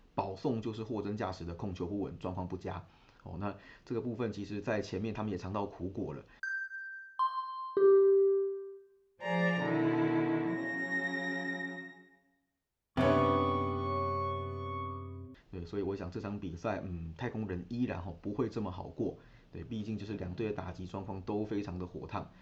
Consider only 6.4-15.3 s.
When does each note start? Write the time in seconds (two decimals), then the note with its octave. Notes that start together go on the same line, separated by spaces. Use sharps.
6.43 G6
7.19 C6
7.77 G4
9.21 F3 G#4 C5 D5 A#5
9.59 B2 D3 D#3 E4
10.50 C#3 F#3 A#6
12.97 F#2 C3 B3 C#4 D4 B4 C#6